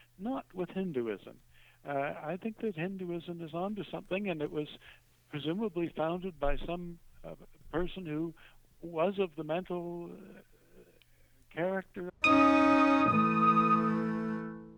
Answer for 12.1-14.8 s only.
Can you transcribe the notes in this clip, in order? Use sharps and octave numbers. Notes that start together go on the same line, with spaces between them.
C#4 D#4 D#6
E3 A3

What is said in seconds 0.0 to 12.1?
Not with Hinduism. Uh, I think that Hinduism is onto something, and it was presumably founded by some uh, person who was of the mental character